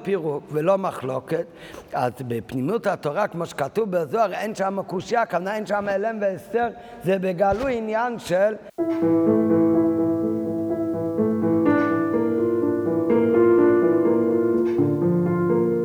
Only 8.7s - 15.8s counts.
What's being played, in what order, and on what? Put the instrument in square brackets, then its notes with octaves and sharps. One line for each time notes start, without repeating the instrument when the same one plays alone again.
[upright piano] E4
E3
A3
E3
E4
E3
A3
E3
E4
E3
A3
E3
D4
E3
A#3
F4
D4
E3
A#3
F4
D4
E3
A#3
F4
A#3
D3
F3
F4
A#3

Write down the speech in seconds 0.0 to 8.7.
פירוק ולא מחלוקת, אז בפנימיות התורה, כמו שכתוב בזוהר, אין שם קושייה, כמובן אין שם אלם והסתר, זה בגלוי עניין של